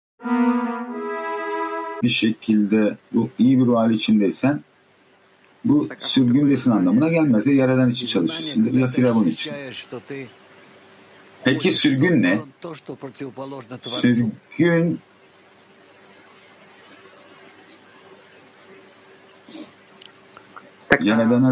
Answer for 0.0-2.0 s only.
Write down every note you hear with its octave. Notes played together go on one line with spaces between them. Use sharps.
A#3 B3
E4 G#4